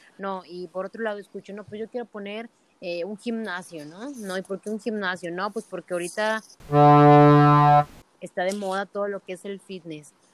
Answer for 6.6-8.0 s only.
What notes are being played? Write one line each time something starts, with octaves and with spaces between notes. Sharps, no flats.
D3